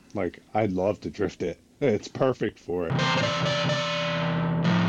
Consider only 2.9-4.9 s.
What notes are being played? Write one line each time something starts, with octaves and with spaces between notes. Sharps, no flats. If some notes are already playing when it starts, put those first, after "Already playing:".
Already playing: E2 C3
C5
C5
D5
D5
D5
A2 F3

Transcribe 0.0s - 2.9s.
like i'd love to drift it it's perfect for